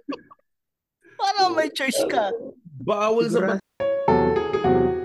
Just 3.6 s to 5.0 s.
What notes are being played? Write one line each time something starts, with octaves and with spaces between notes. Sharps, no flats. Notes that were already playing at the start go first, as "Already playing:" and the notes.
C#5
E2 C3 F#3 A4
G#4
G#4
E2 C3 F#3 F#4